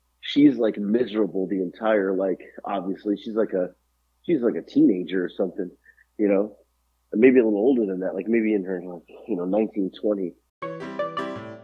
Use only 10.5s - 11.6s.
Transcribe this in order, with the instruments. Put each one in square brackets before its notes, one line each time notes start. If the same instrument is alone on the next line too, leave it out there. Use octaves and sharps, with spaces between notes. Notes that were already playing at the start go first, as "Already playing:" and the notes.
[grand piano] E3 [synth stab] C#5
[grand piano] G3 C4 E4 G4
[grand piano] E3 [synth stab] D5
[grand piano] G3 C4 E4 G4 [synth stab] D5
[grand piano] A2